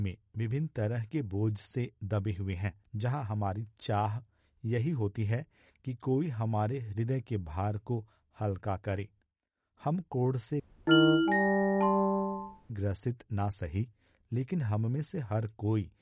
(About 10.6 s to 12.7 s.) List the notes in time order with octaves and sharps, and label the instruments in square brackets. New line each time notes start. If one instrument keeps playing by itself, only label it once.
[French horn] D#3 [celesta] E4 F6 F#7
[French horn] G3 [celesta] G#5 A#6
[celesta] A5 C6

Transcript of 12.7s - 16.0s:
ग्रसित ना सही लेकिन हम में से हर कोई